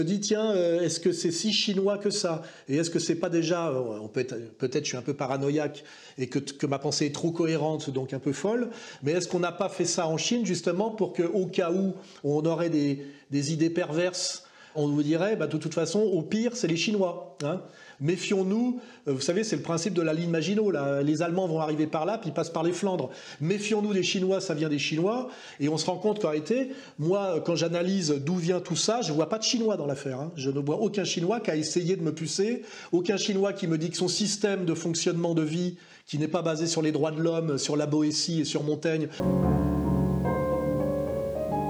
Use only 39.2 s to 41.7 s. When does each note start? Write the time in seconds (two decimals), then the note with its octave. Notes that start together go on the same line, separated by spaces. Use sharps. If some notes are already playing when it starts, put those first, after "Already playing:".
Already playing: D2 C#3 F#3 C5 C#5
39.43 D2
39.83 C#3 F#3
40.25 D2 C5
40.52 C5
40.66 D3 G3
40.80 C#5
41.07 D2 C#5
41.35 D#5
41.49 D3 G3 G#5